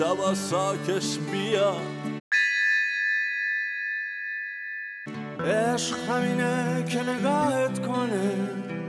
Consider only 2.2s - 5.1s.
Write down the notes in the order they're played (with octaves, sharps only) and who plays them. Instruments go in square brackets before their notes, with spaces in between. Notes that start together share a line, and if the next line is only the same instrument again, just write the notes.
[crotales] G#6 A6 B6 D#7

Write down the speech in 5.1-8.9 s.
عشق همینه که نگاهت کنه.